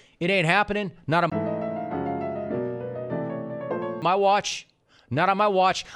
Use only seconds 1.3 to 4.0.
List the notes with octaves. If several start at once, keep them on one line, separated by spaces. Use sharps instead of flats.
G#2 E3 A3 E5
D#5
E5
F5
F#2 C#3 F3 G#3 F#5
F5
E5
D#5
B2 F#3 A#3 D5
B4
D#5
C3 E3 A3 D5
C#5
D5
C#5
A#2 F3 A3 C5
C#5